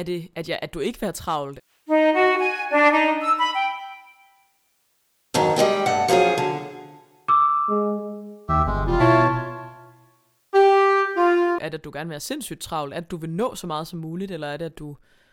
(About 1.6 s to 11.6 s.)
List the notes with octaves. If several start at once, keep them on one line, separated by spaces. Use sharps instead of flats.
D#4
F#4
G#5
D4
D#4
E6
B5
G5
F2 G#2 D#3 F#3
G3 G#3 D#5 G5
G2 A3 F#5
F3 F#3 C#4 F4 G#4
D3
D6 E6
G#3
D#2 G4 E5
G1 G#3 G#5
E1 G3 F4
B2 E4 C#5 A5
G4
F4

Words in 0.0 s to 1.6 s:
Er det, at, jeg, at du ikke vil have travlt?